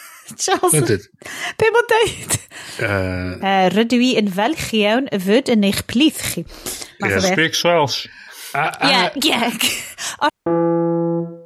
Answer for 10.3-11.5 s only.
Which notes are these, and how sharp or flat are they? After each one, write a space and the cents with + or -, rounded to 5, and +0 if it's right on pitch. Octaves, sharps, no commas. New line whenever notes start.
E3 +40